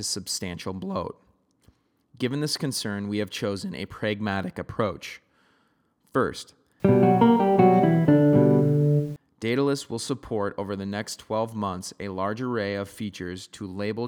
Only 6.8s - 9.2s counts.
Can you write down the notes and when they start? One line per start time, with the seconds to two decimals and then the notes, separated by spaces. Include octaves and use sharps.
6.85 B2 G3
7.03 F#3 F#4
7.21 A#3 A#4
7.40 G3 G4
7.58 B2 F#3 G3 F#4
7.83 E3 E4
8.08 D3 D4
8.33 B2 G3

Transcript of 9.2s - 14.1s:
Daedalus will support over the next 12 months a large array of features to label